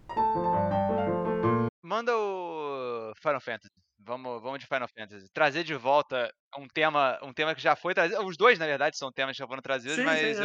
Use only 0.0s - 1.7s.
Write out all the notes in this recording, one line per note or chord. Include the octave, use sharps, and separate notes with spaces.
A#5
A3 A5
F3
A5
G2
G2 G5
A3
F5
F3
A3
A#2